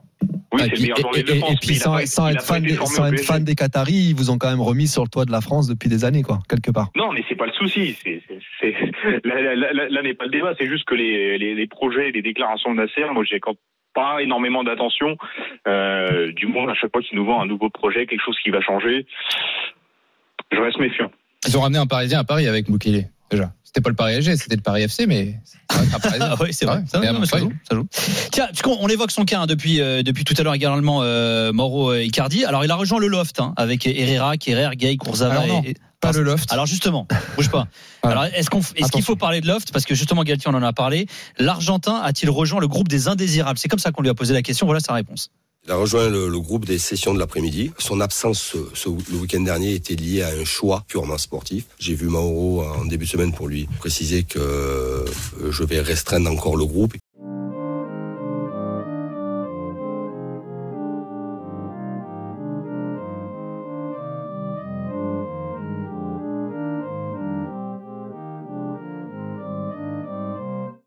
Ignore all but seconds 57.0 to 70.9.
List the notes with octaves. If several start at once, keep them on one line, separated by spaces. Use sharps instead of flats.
C3 G3 A#3 D4
D#3 A#3 D4 C5
D#3 G#3 C4 D#4 A#4
C3 D#3 G#3 D4 C5
G#2 F3 G#3 C4 D#4 D5
D#3 A#3 D4 D#5
A#2 G3 D4 D5
F2 D3 F3 C5
D3 G#3 C4 C5
C3 F3 C4 D#4 G#4
C3 F3 A#3 G#4
D3 G#3 D4 G4
A#2 G#3 D4
G2 D3 F3 C4 D#4
C3 G3 A#3 D#4 F4
G#2 F3 A#3 D#4 G4
C3 D#3 G#3 D4 G#4
C3 F3 G#3 D4 A#4
G2 F3 A#3 D#4 C5
D#3 G#3 C4 D#4
D#3 A#3 D4
C3 D#3 A#3 D#4 D5
C3 D#3 G3
F2 C3 G3 D#5
G2 F3 G#3 D4 C5
F2 D#3 A#3
G2 D#3 G#3 A#4
F2 D3 F3 G#3 G4
A#2 G#3 D4 G#4
D#3 A#3 D4 A#4
G#2 D#3 A#3 C5
F2 D#3 G3 A#3 D4 A#4
A#2 G3 C4 G4
A#2 G#3 C4 G4
D#3 A#3 D#4 G4
C3 F3 G#3 D4 G4
D3 F3 A#3 A#4
G#2 D#3 G#3 C4 A#4
G#2 D#3 G3 C4 D5
G#2 D#3 A#3 D4 D#5
G#2 G3 C4 D#4 D5
C3 G3 A#3 C5